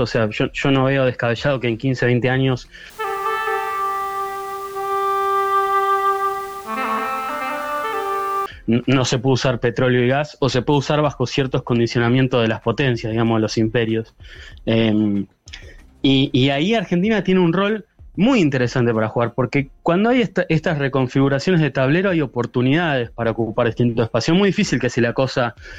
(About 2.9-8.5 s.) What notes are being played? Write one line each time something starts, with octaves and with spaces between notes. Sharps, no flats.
A4
G4
A4
G4
G4
A3
C4
A3
C4
D4
C4
D4
A4
G4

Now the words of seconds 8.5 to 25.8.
no se puede usar petróleo y gas o se puede usar bajo ciertos condicionamientos de las potencias, digamos, de los imperios. Eh, y, y ahí Argentina tiene un rol muy interesante para jugar, porque cuando hay esta- estas reconfiguraciones de tablero hay oportunidades para ocupar distintos espacios. Es muy difícil que si la cosa